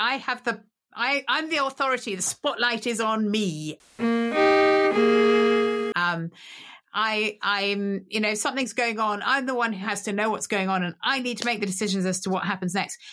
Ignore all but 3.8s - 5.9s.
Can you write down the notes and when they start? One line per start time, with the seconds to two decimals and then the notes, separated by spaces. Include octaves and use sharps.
4.00 A#3
4.35 D#4 G4
4.93 A#3 G#4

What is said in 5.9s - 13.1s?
Um, I, I'm, you know, something's going on. I'm the one who has to know what's going on and I need to make the decisions as to what happens next.